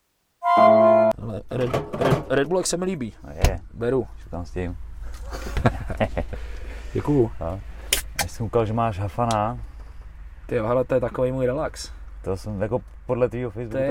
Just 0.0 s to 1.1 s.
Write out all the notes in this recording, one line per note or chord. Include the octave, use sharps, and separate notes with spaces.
F5 B5 C6
A2
F4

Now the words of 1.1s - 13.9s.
Ale Red, Red, Red Bull, jak se mi líbí. No je. Beru. Šel tam s tím. Děkuju. No. Já jsem koukal, že máš Hafana. Ty jo, hele, to je takový můj relax. To jsem jako podle tvýho Facebooku to, je...